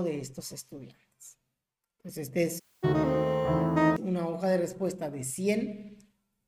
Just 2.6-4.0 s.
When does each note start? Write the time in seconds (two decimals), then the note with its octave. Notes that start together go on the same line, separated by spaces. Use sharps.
2.83 D#2 D#3 A3 F#4
2.94 D#4
3.04 C4
3.45 E2 D#3 A3 E4
3.76 D#4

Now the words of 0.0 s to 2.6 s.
de estos estudiantes. Entonces, esta es